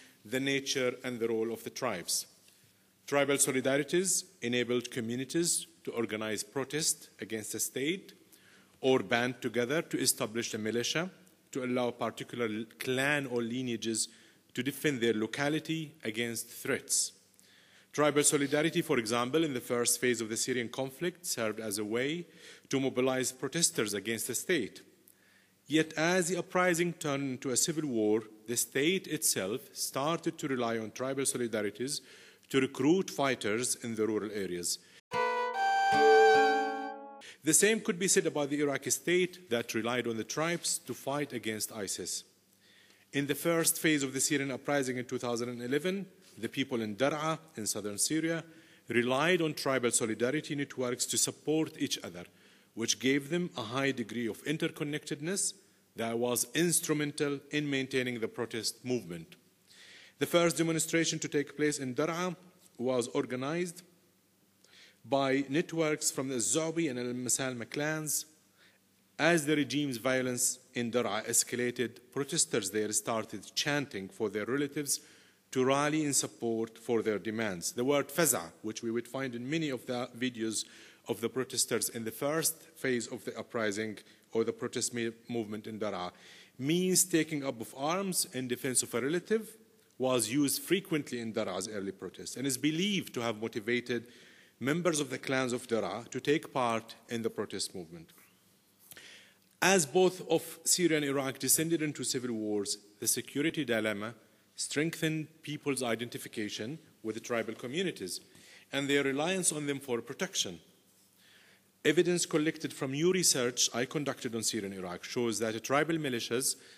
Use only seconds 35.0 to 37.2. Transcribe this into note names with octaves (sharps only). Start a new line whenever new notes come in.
A#3 B4
G5
A3 D4
C#4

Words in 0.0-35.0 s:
the nature and the role of the tribes. Tribal solidarities enabled communities to organize protest against the state or band together to establish a militia to allow particular clan or lineages to defend their locality against threats. Tribal solidarity, for example, in the first phase of the Syrian conflict, served as a way to mobilize protesters against the state. Yet, as the uprising turned into a civil war, the state itself started to rely on tribal solidarities to recruit fighters in the rural areas.